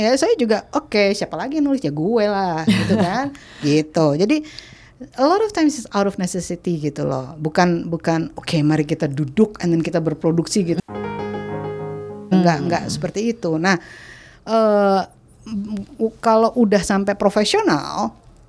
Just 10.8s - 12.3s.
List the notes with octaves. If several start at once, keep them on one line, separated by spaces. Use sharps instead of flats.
G#2 G#3
G#4
G#1 A#4
G#2 G#3 G#4
G#1 G#4
G#2 D#3 C#4
G#1 G#4
G#2 D#3 C#4
G#2
G#3 C#4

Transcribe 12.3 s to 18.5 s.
Nggak nggak seperti itu. Nah m- kalau udah sampai profesional